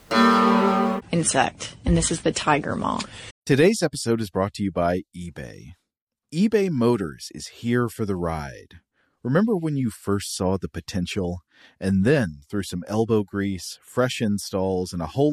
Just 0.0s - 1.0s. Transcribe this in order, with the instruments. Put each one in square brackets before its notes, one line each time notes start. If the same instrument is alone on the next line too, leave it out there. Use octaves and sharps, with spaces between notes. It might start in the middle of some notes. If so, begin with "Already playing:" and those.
[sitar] A2 [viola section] G3 A#3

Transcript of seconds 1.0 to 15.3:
insect, and this is the tiger moth. Today's episode is brought to you by eBay. eBay Motors is here for the ride. Remember when you first saw the potential? And then, through some elbow grease, fresh installs, and a whole